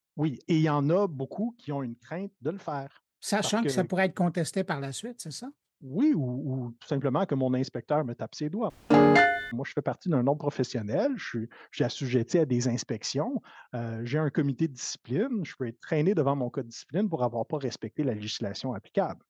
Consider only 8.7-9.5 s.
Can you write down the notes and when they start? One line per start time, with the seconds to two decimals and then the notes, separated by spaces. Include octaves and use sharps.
8.90 F#2 D3 A#3 D4 G#4
9.15 F5 F#6 A6 C7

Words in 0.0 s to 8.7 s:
Oui, et il y en a beaucoup qui ont une crainte de le faire. Sachant que, ça pourrait être contesté par la suite, c'est ça? Oui, ou, tout simplement que mon inspecteur me tape ses doigts.